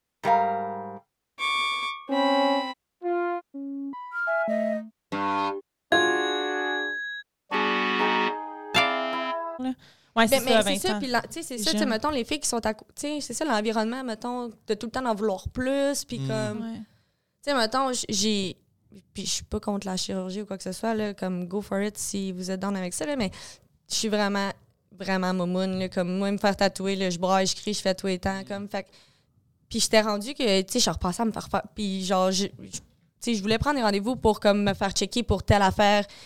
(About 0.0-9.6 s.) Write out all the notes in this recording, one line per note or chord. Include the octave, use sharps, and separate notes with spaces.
G#2 G3 A#4 F5
C#6 D6
C4 C#4 B5
F4
C#4
B5
F6
E5 G#5
A3 D#5
G2
D4 F4 F#4 G#4 G#6
G3 B3 D4 F#4 G#4
D#4 G#4 G5
C4 E4 D5 F5 A5
E4